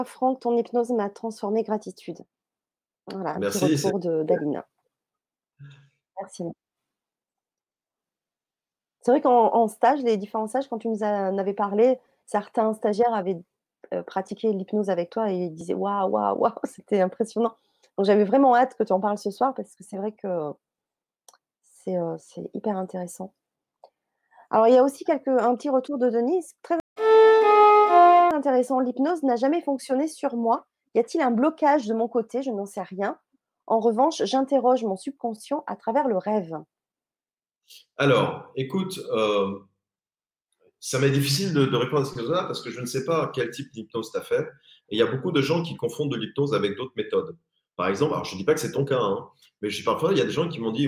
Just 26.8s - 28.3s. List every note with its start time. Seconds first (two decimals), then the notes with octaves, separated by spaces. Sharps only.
27.00 A4
27.45 G#4
27.90 F4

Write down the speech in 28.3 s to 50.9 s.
intéressant. L'hypnose n'a jamais fonctionné sur moi. Y a-t-il un blocage de mon côté? Je n'en sais rien. En revanche, j'interroge mon subconscient à travers le rêve. Alors, écoute, euh, ça m'est difficile de, répondre à cette question-là parce que je ne sais pas quel type d'hypnose tu as fait. Et il y a beaucoup de gens qui confondent de l'hypnose avec d'autres méthodes. Par exemple, alors je ne dis pas que c'est ton cas, hein, mais parfois, il y a des gens qui m'ont dit